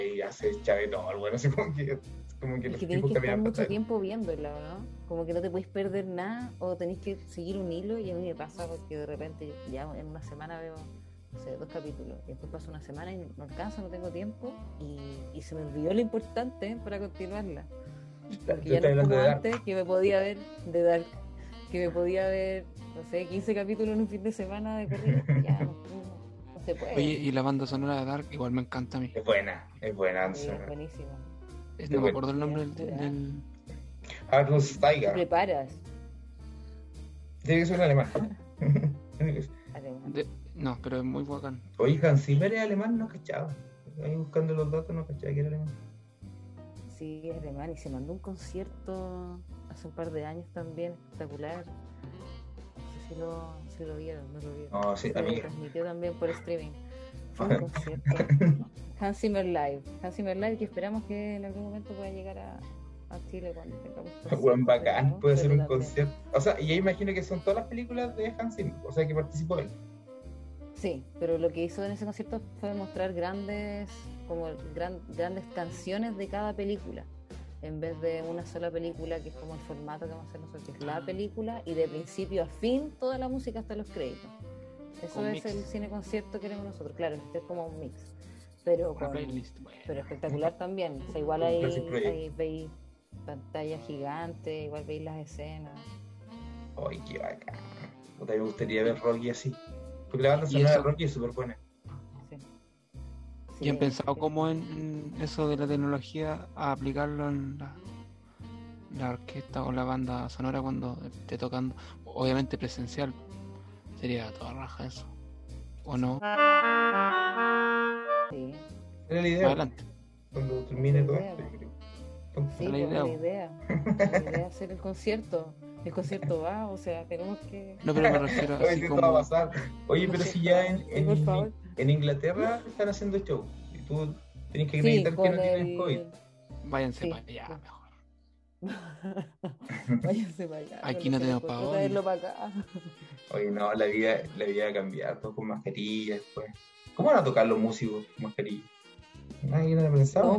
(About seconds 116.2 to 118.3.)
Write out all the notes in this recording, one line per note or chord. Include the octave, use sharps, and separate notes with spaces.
G#3
D4
A#3
G3
F#4
A#3
D5